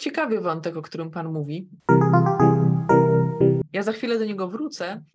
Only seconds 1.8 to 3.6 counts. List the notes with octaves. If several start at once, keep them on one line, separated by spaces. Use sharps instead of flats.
C3 E3 G3 A#4
G#4
F4
G4
C3 E3 G3 G#4
C3 E3 G3 A#4
C3 E3 G3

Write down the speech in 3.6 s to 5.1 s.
Ja za chwilę do niego wrócę,